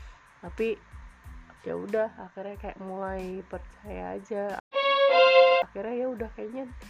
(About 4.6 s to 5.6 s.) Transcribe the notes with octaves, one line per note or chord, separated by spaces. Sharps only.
C#5
C5 F5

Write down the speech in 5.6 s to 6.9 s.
Akhirnya ya udah kayaknya